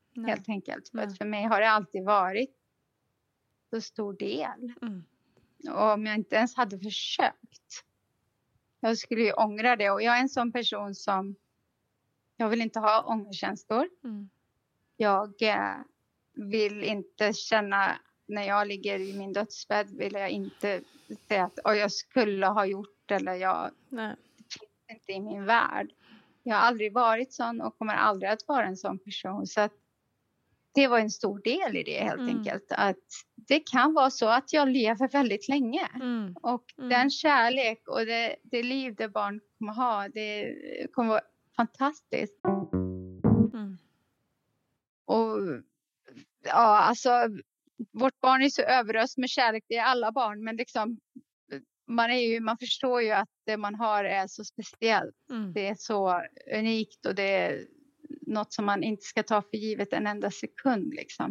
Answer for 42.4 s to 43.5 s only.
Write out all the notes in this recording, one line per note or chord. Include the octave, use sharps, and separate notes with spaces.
G3 F4 F#4
F#2
A1 D2 G2 G#3 A#3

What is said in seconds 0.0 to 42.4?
Nej. Helt enkelt. För för mig har det alltid varit så stor del. Och om jag inte ens hade försökt. Jag skulle ju ångra det. Och jag är en sån person som. Jag vill inte ha ångerkänslor. Mm. Jag eh, vill inte känna. När jag ligger i min dödsbädd vill jag inte säga att "Oj, jag skulle ha gjort eller jag Nej. inte i min värld. Jag har aldrig varit sån och kommer aldrig att vara en sån person. Så att det var en stor del i det helt Mm. enkelt. Att det kan vara så att jag lever väldigt länge. Mm. Och Mm. den kärlek och det, det liv det barn kommer ha, det kommer vara fantastiskt.